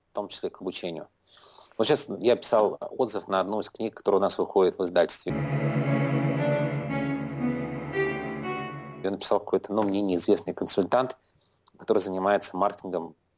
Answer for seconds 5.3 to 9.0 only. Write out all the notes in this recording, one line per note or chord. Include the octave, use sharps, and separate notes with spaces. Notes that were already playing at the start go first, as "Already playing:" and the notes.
Already playing: D2 C#3 E3
C#4
D4
D2 C#3 E3 C#4
B3
G4
F#4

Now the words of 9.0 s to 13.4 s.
Я написал какой-то, ну, мне неизвестный консультант, который занимается маркетингом